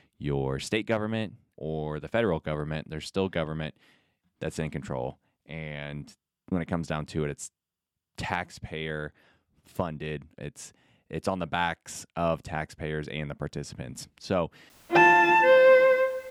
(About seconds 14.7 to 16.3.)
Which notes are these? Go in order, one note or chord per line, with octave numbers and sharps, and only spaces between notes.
F4 A5
C5